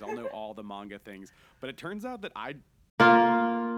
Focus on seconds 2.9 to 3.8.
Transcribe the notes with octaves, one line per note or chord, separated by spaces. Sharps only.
A#3 F4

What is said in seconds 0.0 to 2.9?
I'll know all the manga things. But it turns out that I